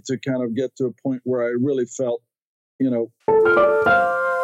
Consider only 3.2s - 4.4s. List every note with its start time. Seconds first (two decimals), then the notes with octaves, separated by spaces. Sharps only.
3.28 A4 A5
3.42 F4 F6
3.57 D5 D6
3.64 A4
3.86 C5 F5 F6